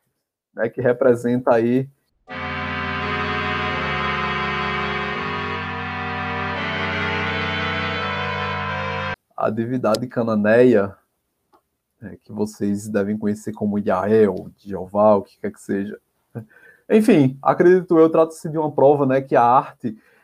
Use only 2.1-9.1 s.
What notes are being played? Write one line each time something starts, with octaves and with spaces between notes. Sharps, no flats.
F2 D3 F3 G#3 B3 G4
G4
F#4 G#4
D#2 D3 F3 G#3
F#2 D#3 G3 B3
G4
G4
F#2 D#3 F#3 A3 D4 G4 A4
G#4 A#4
A4 B4
F#2 D3 G3
A#4 C5